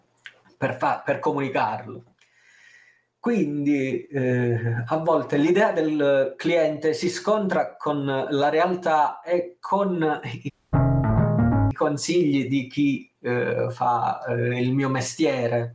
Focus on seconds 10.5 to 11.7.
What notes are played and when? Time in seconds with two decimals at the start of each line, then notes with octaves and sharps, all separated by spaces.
10.73 F1 C3 D#3 C#4
11.04 F#1 A2
11.16 A#2 D#3 F#3 G#3
11.38 E1 A#2 A#3
11.51 F#1 G#2 C#4